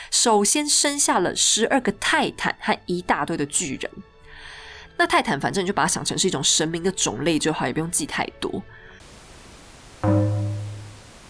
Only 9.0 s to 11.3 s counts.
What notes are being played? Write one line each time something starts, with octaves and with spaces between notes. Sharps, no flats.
G#2 G3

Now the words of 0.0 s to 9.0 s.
首先生下了十二个泰坦和一大堆的巨人。那泰坦，反正你就把它想成是一种神明的种类就好，也不用记太多。